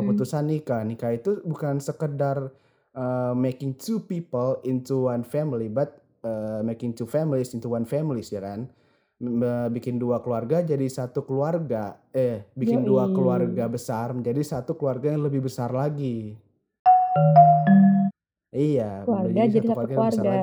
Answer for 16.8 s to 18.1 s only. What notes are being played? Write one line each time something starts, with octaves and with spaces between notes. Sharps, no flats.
F#5
D#3
F5
G3